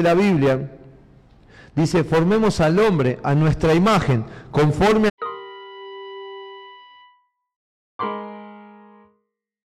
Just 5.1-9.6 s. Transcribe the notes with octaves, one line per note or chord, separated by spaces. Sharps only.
G4 A#4 B5 C6 D#6
G#3 A#4 B5 C6 D6